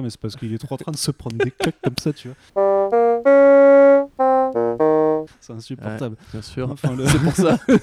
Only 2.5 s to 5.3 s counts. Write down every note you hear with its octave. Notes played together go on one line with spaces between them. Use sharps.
G3
A#3
C#4
C4
A#2
D#3